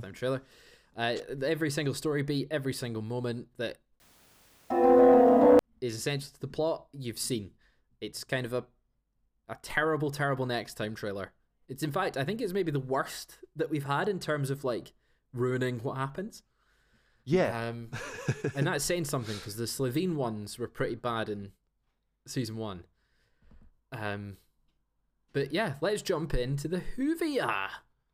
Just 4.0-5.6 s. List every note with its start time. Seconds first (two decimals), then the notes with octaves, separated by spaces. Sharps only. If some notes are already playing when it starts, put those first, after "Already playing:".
4.70 B3 C4 F4 F#4
4.84 C4
4.98 D#5 E5
5.13 A#3
5.26 G2 B3
5.41 F#3 D4 C#5